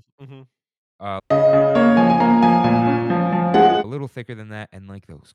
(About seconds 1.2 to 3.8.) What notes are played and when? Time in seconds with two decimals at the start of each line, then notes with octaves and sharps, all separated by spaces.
1.30 C#3 D#5
1.53 C#3
1.75 A#3 C#5
1.97 F3 G#5
2.10 G#5
2.20 A#3 A#5
2.42 F3 G#5
2.64 A#2 G#5
2.87 C#4
3.10 F3
3.32 F3
3.54 G#3 F#5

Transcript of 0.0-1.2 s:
Mm-hmm. a